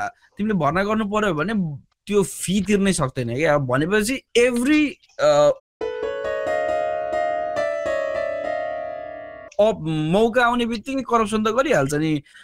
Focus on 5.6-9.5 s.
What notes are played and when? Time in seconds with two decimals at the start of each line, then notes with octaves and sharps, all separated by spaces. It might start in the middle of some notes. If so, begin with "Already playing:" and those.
5.81 A4 B4
6.03 B4 C#5
6.24 C#5 D#5
6.47 D#5 F5
6.68 D#5 F5
7.13 D#5 F5
7.56 D5 E5
7.86 C#5 D#5
8.15 D5 E5
8.44 D#5 F5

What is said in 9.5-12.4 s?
मौका आउने बित्तिकै करप्सन त गरिहाल्छ नि।